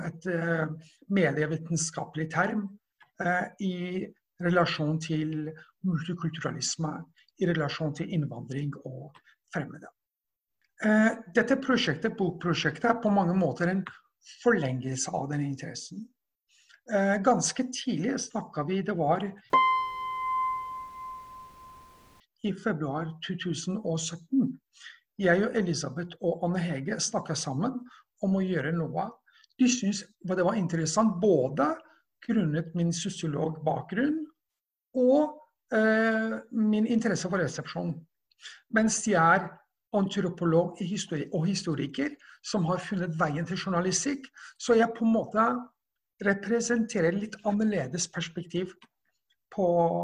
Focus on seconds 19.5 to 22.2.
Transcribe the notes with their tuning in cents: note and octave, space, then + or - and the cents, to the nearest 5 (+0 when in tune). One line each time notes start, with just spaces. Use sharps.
C6 -20